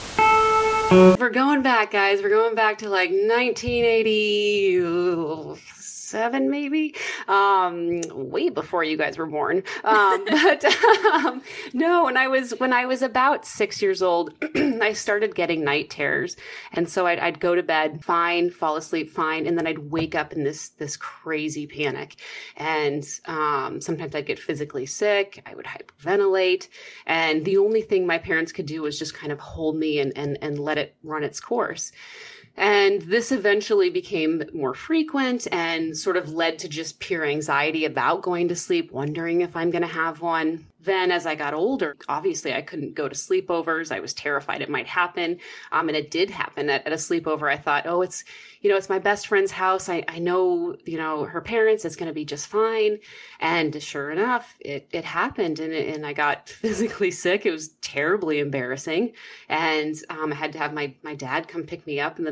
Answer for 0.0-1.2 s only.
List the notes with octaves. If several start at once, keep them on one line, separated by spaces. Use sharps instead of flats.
A4
F#3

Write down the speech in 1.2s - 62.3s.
We're going back, guys. We're going back to like 1980 seven, maybe, um, way before you guys were born. Um, but um, no, when I was when I was about six years old, I started getting night terrors, and so I'd, I'd go to bed fine, fall asleep fine, and then I'd wake up in this this crazy panic, and um, sometimes I'd get physically sick. I would hyperventilate, and the only thing my parents could do was just kind of hold me and and and let it run its course. And this eventually became more frequent and sort of led to just pure anxiety about going to sleep, wondering if I'm going to have one. Then, as I got older, obviously I couldn't go to sleepovers. I was terrified it might happen. Um, and it did happen at, at a sleepover. I thought, oh, it's, you know, it's my best friend's house. I, I know, you know, her parents, it's going to be just fine. And sure enough, it, it happened and, and I got physically sick. It was terribly embarrassing. And um, I had to have my, my dad come pick me up in the